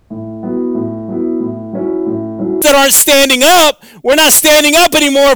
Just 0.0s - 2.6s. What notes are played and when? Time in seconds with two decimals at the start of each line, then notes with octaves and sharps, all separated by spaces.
0.10 A2
0.43 F#3 B3 E4
0.75 A2
1.08 F#3 B3 E4
1.40 A2
1.73 F#3 C#4 E4
2.06 A2
2.38 F#3 C#4 E4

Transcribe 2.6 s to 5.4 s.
that aren't standing up, we're not standing up anymore